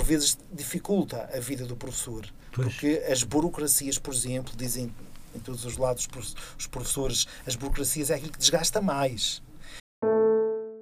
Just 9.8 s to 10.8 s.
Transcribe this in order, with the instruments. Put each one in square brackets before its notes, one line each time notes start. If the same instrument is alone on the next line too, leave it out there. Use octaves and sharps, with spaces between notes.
[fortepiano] A3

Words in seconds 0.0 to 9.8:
vezes dificulta a vida do professor. Pois. Porque as burocracias, por exemplo, dizem em todos os lados os profe- os professores, as burocracias é aquilo que desgasta mais.